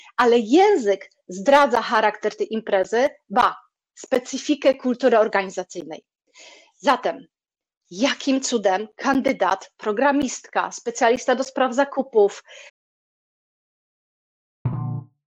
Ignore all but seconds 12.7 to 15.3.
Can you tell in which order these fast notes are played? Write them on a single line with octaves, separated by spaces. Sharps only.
A#2 F3 D3 A#3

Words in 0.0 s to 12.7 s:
ale język zdradza charakter tej imprezy, ba, specyfikę kultury organizacyjnej. Zatem, jakim cudem kandydat, programistka, specjalista do spraw zakupów